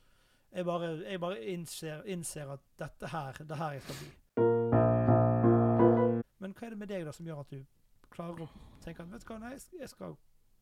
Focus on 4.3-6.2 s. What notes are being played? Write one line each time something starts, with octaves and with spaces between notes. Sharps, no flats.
A#2 A#4
A#1
A#1
A#2
A#2 B4
B4